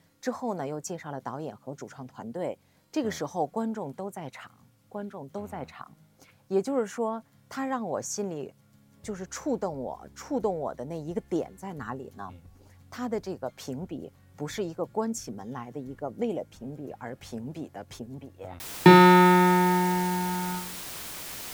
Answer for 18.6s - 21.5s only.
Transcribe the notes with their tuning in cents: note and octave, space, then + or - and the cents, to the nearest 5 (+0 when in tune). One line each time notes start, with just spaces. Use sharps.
F#3 -45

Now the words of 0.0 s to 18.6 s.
之后呢，又介绍了导演和主创团队。这个时候，观众都在场，观众都在场，也就是说，他让我心里就是触动我，触动我的那一个点在哪里呢？他的这个评比不是一个关起门来的一个为了评比而评比的评比，